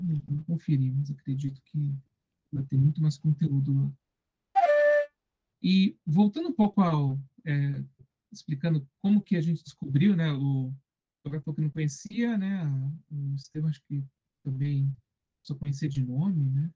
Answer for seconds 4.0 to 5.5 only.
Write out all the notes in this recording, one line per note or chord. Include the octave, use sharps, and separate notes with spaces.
G5
F5
D5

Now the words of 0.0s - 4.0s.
Não, conferi, mas acredito que vai ter muito mais conteúdo lá.